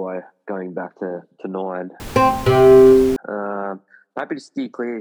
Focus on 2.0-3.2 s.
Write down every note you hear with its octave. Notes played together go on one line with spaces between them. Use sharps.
C4
C3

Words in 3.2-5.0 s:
Um, happy to steer clear